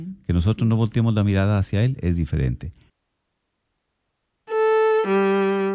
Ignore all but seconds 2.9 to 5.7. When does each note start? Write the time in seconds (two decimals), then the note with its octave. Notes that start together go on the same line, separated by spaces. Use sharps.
4.50 A4
5.08 G3